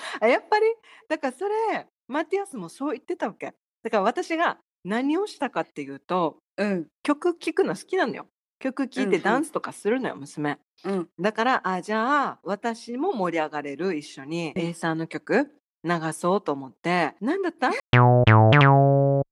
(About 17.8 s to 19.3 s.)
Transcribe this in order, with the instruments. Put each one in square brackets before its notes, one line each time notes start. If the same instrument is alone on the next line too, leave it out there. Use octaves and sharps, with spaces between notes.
[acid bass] B2
A2
D3
C#3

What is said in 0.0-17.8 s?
あやっぱり、だからそれ、マティアスもそう言ってたわけ。だから私が何をしたかっていうと、うん。曲聴くの好きなのよ。曲聴いてダンスとかするのよ、娘。うん。だから、あ、じゃあ、私も盛り上がれる、一緒に、A さんの曲 流そうと思って、なんだった？